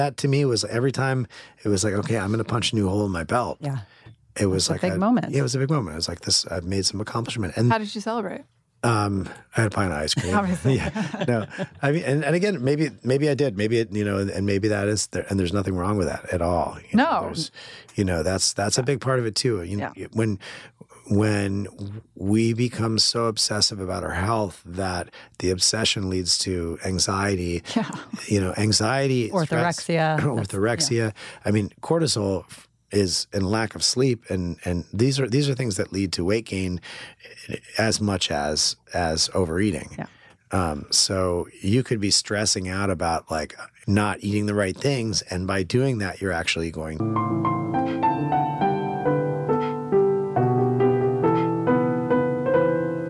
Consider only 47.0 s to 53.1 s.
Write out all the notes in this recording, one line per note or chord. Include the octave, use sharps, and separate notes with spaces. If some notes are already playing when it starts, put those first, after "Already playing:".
Already playing: A2 D6
C6
E3
C6
C4 G5
A5
D3
F#5
G3 G5
D3 B4
B3 A4
G3 G4
B2 F#4
G4
B3 G4
G4
E3 A4
B3 B4
B3 B4
C5
E3 B4